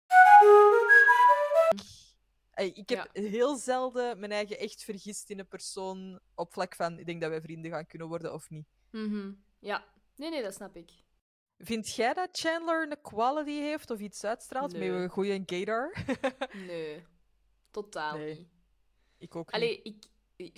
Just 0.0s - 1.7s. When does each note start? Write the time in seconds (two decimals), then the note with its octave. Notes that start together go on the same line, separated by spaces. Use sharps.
0.11 F#5
0.25 G#5
0.41 G#4
0.71 A#4
0.88 G#6
1.08 B5
1.29 D5
1.53 E5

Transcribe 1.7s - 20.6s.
Mhm. Ik heb heel zelden mijn eigen echt vergist in een persoon op vlak van ik denk dat wij vrienden gaan kunnen worden of niet. Mhm. Ja. Nee, nee, dat snap ik. Vind jij dat Chandler een quality heeft of iets uitstraalt Nee. met een goede gaydar? Nee. Totaal Nee. niet. ik ook niet. Allee, ik...